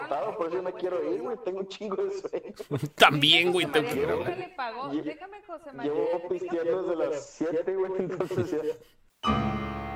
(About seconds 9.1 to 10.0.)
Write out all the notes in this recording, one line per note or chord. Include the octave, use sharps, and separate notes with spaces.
C#2 A2 D6 D#6 F#7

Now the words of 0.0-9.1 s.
acostado, por eso me quiero ir, güey. Tengo un chingo de sueño. También, güey, que grabar. nunca le pagó. Lle- Déjame, José María. Llevo pisteando desde las 7, güey, entonces ya.